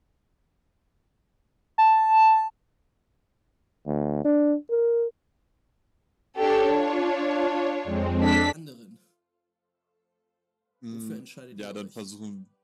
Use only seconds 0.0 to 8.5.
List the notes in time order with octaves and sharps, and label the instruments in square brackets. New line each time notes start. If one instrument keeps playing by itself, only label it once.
[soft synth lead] A5
[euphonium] D2
D4
A#4
[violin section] D4 G4 A4 [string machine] C#5
[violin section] D4 [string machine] F4 C#5
[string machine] F2 G#3 C4
[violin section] D4 A4 B6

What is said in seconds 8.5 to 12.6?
anderen. Wofür Hm, entscheidet ihr Ja, dann euch? versuchen,